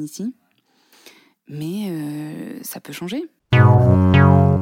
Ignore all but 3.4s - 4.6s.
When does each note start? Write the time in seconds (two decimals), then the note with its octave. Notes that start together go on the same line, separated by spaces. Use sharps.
3.53 G#2 B2
3.82 F#2
4.14 C#3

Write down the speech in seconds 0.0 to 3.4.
ici, mais euh, ça peut changer.